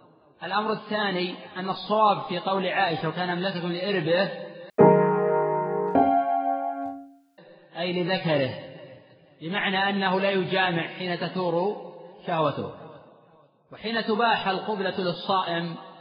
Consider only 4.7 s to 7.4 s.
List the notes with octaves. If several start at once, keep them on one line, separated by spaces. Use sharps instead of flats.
D#3 F#3 G#3 G#4 A#4 D#5
C#4 F5 G5